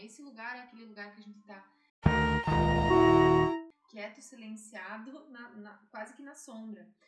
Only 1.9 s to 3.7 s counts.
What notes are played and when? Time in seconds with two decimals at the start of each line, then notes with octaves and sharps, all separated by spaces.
2.05 D2 D#3 A3 A#4
2.47 D#1 C#2 D#3 A#5
2.90 E4 F#4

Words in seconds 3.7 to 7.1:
quieto, silenciado, na, na, quase que na sombra.